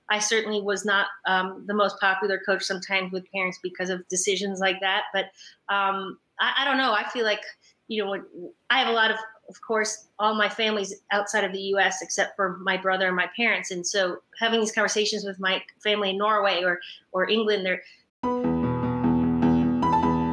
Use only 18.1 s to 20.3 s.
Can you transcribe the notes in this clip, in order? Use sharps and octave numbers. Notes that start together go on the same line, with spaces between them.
B3 B5
E2
B2
B2
E2
E2
E2
E2
E2 B5
A5
E2 B5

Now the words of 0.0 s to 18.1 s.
I certainly was not um, the most popular coach sometimes with parents because of decisions like that. But um, I, I, don't know. I feel like you know when, I have a lot of, of course, all my family's outside of the U.S. except for my brother and my parents, and so having these conversations with my family in Norway or or England, they're